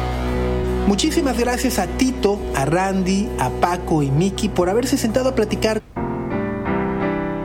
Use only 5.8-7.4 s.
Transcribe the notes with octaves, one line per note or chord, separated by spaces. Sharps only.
D2 C3 F3 A#3
A2 G3 D4
C2 C3 E3 G3
E3 G3 D4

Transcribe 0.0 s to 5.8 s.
Muchísimas gracias a Tito, a Randy, a Paco y Miki por haberse sentado a platicar